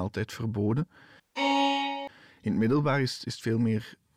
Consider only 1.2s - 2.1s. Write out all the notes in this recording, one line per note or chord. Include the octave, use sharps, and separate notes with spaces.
C#4 A#5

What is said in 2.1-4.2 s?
In het middelbaar is, is het veel meer